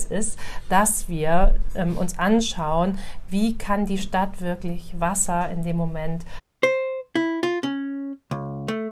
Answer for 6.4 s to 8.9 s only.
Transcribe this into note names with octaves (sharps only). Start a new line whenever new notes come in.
C5
E4
F4
C#4
C#2
A3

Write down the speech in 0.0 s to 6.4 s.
ist, dass wir ähm, uns anschauen, wie kann die Stadt wirklich was Wasser in dem Moment,